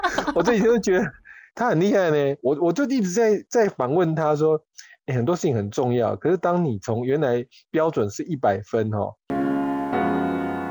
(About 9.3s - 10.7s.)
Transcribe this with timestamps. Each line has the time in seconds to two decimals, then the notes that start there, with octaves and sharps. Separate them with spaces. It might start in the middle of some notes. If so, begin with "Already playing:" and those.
Already playing: D#2 C#3 G#3 C#4 F4
9.93 F#2 F3 G#3 B3 F#4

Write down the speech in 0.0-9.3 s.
我这几天都觉得她很厉害呢。我我就一直在在反问她说、欸，很多事情很重要。可是当你从原来标准是一百分哦，